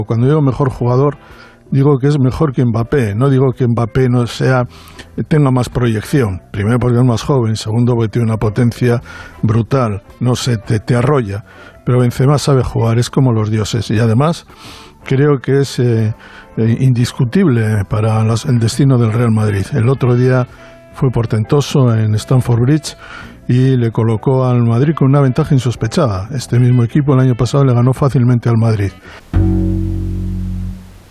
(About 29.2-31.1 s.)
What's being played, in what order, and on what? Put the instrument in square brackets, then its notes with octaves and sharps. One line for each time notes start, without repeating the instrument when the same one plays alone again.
[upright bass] F#1 F#2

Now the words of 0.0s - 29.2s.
Cuando digo mejor jugador, digo que es mejor que Mbappé. No digo que Mbappé no sea tenga más proyección. Primero porque es más joven, segundo porque tiene una potencia brutal. No sé, te, arrolla. Pero Benzema sabe jugar, es como los dioses. Y además creo que es eh, eh, indiscutible para las- el destino del Real Madrid. El otro día fue portentoso en Stamford Bridge y le colocó al Madrid con una ventaja insospechada. Este mismo equipo el año pasado le ganó fácilmente al Madrid.